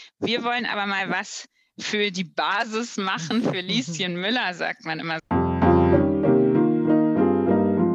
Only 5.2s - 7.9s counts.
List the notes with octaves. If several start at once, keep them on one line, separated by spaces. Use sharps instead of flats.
F2 C3 G3
F2 C#3 G3 C4 F4
D#3 G3 C#4 G4
C3 D#3 A#3 C#4 G4
D#3 A#3 F4
D#3 A#3 D#4
G2 G3 C4 F4 G#4
G2 G3 A#3 D#4
F3 G#3 C4 F4